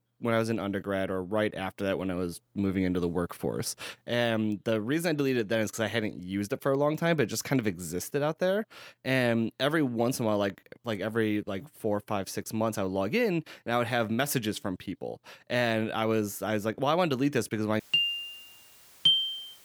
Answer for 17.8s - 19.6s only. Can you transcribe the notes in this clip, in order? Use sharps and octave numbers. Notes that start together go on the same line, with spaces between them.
F7
G7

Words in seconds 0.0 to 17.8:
when I was in undergrad or right after that when I was moving into the workforce. And the reason I deleted it then is because I hadn't used it for a long time, but it just kind of existed out there. And every once in a while, like like every like four, five, six months, I would log in and I would have messages from people. And I was I was like, well, I want to delete this because when I